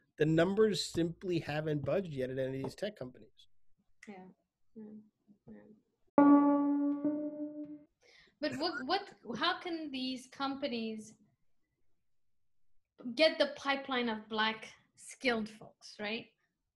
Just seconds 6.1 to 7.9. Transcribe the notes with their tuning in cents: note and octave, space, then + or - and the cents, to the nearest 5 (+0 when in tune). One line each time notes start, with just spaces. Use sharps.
D4 -45
D4 +30